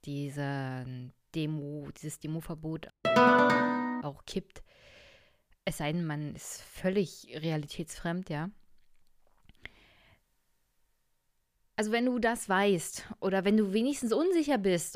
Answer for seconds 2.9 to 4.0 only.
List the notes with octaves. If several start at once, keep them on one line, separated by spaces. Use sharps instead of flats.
E5
B3
D4
D4
D#4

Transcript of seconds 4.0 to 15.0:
auch kippt. Es sei denn, man ist völlig realitätsfremd, ja. Also wenn du das weißt oder wenn du wenigstens unsicher bist,